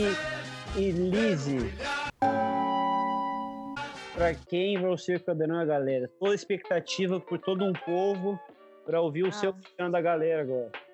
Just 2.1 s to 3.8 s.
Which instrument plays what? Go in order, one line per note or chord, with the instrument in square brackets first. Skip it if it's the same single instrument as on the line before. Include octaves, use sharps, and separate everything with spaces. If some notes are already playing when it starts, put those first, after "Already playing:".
[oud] F#3 A3 [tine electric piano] C#4 [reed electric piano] G5 [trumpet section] B5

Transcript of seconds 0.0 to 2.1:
E, e Lizzie,